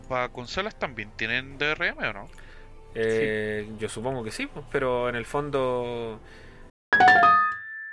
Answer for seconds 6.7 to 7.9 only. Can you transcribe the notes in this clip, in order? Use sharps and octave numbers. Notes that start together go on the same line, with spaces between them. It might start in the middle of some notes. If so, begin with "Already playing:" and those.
G#6
F#5
A6
F5
D#6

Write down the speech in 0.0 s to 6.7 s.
¿para consolas también tienen DRM o no? Eh, Yo supongo que sí, pues, pero en el fondo